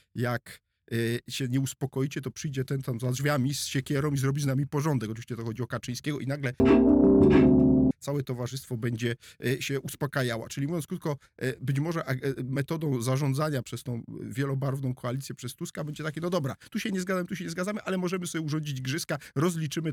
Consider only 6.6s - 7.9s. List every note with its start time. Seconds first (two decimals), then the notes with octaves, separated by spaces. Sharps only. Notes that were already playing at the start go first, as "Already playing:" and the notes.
Already playing: C2 A#3
6.70 C3
6.86 D4
7.03 G3
7.19 D2
7.35 C3